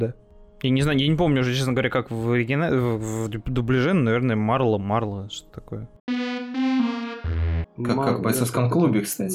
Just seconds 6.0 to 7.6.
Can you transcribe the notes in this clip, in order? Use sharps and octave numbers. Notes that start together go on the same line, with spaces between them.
B3
C4
A#3
E2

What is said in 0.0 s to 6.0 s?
Да. Я не знаю, я не помню уже, честно говоря, как в, оригинале, в, в дубляже, наверное, Марло, Марло, что такое.